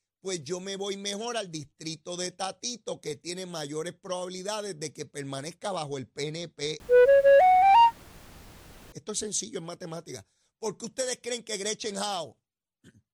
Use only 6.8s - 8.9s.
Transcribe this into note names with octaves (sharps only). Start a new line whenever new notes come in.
B4
C#5
C#5
F#5
G5
A#5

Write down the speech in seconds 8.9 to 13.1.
Esto es sencillo en matemáticas. ¿Por qué ustedes creen que Gretchen Howe,